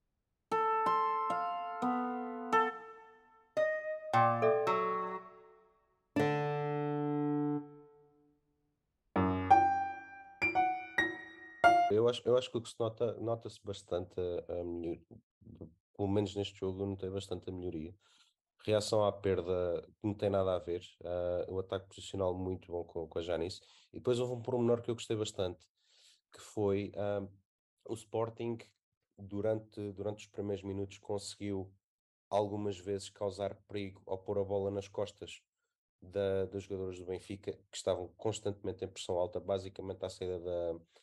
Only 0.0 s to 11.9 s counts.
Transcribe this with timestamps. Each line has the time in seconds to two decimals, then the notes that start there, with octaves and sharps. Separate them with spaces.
0.51 A4
0.86 C6
1.30 F5
1.82 B3
2.52 A4
3.57 D#5
4.13 A#2 G5
4.42 A4 D5 E5
4.67 F#3 E6
6.16 D3 D4
9.16 F#2
9.51 G5
10.42 D7
10.55 F#5
10.98 A#6
11.64 F5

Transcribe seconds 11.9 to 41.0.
Eu acho, eu acho que o que se nota, nota-se bastante a, a melhor, pelo menos neste jogo, notei bastante a melhoria. Reação à perda que não tem nada a ver. Uh, o ataque posicional muito bom com, com a Janice. E depois houve um pormenor que eu gostei bastante, que foi uh, o Sporting, durante, durante os primeiros minutos, conseguiu algumas vezes causar perigo ao pôr a bola nas costas da, dos jogadores do Benfica, que estavam constantemente em pressão alta, basicamente à saída da,